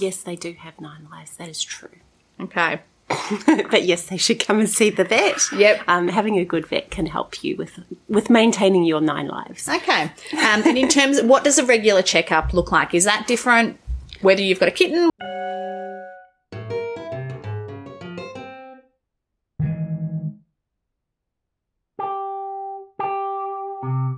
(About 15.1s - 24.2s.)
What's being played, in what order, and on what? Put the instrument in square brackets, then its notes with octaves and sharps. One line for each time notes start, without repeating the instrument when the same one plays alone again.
[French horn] G3 [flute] C#5 [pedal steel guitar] F#5
[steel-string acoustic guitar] A2
A#4
E4
C3
D2
G#2
C#3
C#5
F3
C5
C4
[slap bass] D#3 E3 G#3
[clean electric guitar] G4
G4
C3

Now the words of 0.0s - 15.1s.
Yes, they do have nine lives. That is true. Okay. but yes, they should come and see the vet. Yep. Um, having a good vet can help you with with maintaining your nine lives. Okay. Um, and in terms of what does a regular checkup look like? Is that different whether you've got a kitten,